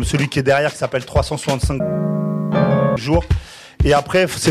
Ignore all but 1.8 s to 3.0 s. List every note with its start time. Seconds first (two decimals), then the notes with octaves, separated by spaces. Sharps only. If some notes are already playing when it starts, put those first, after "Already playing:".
Already playing: F#2 D#3 G#3 D#5
2.52 D2 C#3 F3 D5
2.70 C#5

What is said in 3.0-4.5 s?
jours. Et après, c'est